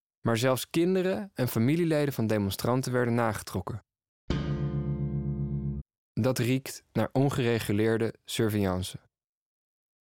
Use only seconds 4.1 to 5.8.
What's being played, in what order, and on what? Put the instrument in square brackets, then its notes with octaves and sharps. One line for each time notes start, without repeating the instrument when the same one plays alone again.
[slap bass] C#2 D3 F3